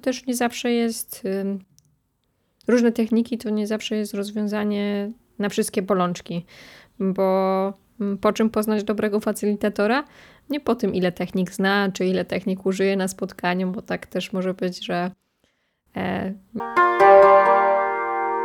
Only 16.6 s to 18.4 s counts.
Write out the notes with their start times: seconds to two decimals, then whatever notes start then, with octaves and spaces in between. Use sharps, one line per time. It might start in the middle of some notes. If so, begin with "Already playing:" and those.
Already playing: A#3 G4
16.76 F4
17.00 G3 G4
17.22 G3
17.45 A#3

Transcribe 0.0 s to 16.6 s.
też nie zawsze jest. Różne techniki to nie zawsze jest rozwiązanie na wszystkie bolączki, bo po czym poznać dobrego facylitatora? Nie po tym, ile technik zna, czy ile technik użyje na spotkaniu, bo tak też może być, że e,